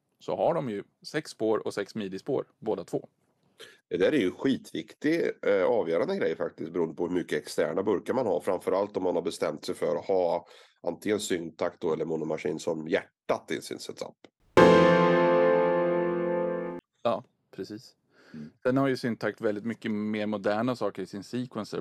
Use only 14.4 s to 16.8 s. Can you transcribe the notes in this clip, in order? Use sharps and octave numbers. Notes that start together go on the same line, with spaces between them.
E3 F3 A3 C4 C5